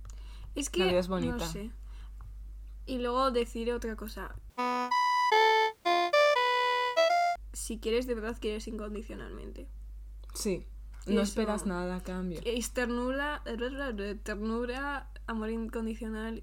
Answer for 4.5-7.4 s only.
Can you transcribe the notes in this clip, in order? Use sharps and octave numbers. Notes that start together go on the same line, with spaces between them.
B3
B5
A4
F4
D5
B4
E5
F5